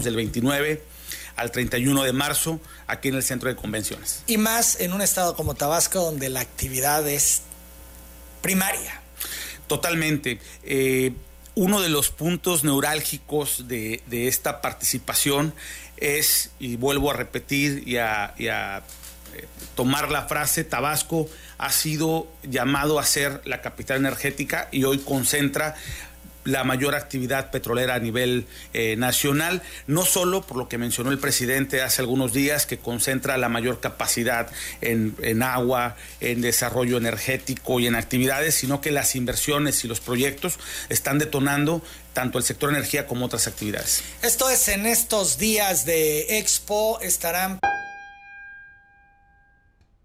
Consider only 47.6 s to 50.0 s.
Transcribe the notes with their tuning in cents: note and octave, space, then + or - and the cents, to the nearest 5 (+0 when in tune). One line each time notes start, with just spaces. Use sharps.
G5 +40